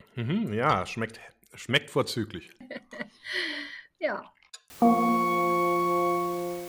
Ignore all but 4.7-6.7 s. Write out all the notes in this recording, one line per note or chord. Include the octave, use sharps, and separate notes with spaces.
F3 A#3 C#6